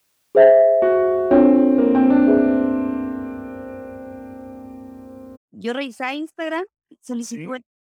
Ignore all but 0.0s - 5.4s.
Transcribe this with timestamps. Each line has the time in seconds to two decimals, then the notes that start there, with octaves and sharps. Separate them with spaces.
0.35 G#4 C5 E5
0.82 F#4
1.30 C4 D4 F4 A4 C#5
1.78 A#3
1.95 C4
2.10 D4
2.27 G#4 B4 E5